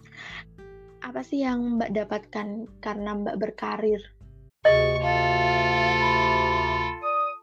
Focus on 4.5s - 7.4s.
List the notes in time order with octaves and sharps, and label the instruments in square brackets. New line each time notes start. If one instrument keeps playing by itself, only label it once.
[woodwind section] D2 C3 [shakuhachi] G#4 [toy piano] D#5 [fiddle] C#6
[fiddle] F4 A4 [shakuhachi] F5
[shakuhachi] B5
[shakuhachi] D5 [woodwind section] D#6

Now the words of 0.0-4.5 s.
Apa sih yang Mbak dapatkan karena Mbak berkarir